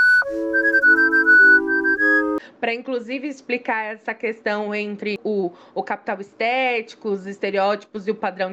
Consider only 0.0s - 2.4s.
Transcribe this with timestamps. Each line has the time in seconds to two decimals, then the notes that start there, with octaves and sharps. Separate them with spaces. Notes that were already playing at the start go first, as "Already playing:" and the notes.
Already playing: F#6
0.24 E4 A4 C#5
0.53 G6
0.62 G#6
0.72 G6
0.82 C#4 E4 A4 F#6
0.97 G6
1.11 G6
1.25 F#6
1.39 C#4 E4 G4
1.68 G6
1.83 G6
1.96 D#4 G#4 C5 G#6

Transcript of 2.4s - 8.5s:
para inclusive explicar essa questão entre o, o capital estético, os estereótipos e o padrão